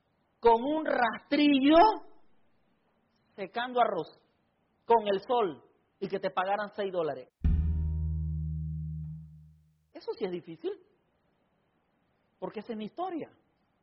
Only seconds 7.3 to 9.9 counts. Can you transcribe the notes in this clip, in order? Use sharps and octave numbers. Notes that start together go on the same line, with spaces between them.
D#2 D#3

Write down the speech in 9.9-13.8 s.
Eso sí es difícil. Porque esa es mi historia.